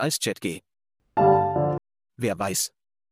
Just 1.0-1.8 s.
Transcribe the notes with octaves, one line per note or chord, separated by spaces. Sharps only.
G2 D3 G3 F5 A5
D3 F3